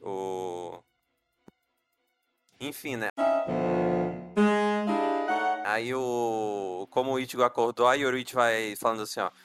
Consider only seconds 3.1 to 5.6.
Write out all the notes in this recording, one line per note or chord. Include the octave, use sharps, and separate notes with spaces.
C4 C#4 D#4 E5
D2 B2 D#3 F3
G#3
D4 E4 G4 G#4 D#5 F5
A3 D#4 C#5 F#5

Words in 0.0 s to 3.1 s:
O... Enfim, né?